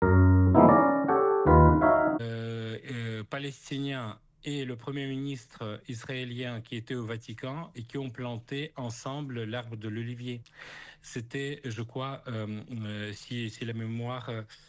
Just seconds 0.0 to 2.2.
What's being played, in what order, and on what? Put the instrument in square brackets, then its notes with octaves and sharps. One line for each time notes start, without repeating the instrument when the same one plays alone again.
[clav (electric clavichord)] F#2 A#4
F3 G#3 A#3 B3 D#4 E4
C#4 D5 A#5
G4 A4 C#5 F#5 G5
D#2 D#3 F4 B4
D#4 F#4 C#5 E5 F5